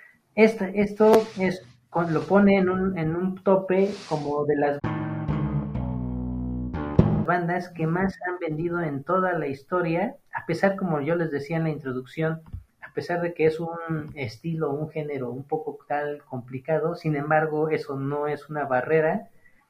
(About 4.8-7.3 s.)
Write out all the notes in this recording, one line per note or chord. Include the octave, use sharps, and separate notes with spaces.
A2 D#3
C#2 D3 D#3
B1
D2
A2 D#3 G#3 A3